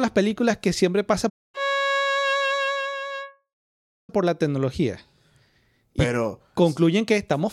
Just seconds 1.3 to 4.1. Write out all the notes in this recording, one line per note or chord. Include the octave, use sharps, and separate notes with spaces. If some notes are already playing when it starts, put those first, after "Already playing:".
C#5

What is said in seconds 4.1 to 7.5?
por la tecnología. Y Pero, concluyen que estamos